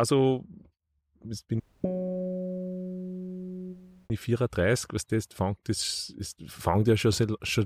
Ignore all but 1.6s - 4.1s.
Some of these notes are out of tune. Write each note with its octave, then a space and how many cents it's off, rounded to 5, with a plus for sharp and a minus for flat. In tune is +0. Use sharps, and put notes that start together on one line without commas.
F#3 -15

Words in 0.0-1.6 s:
so, jetzt bin